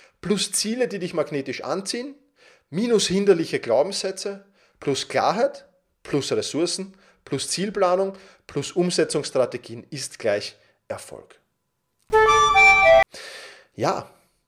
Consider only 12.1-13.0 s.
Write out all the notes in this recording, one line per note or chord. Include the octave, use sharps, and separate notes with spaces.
A4
D6
G5
E5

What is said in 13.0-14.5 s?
Ja,